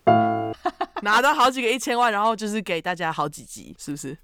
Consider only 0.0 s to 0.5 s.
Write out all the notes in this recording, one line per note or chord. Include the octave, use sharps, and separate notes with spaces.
A2 F5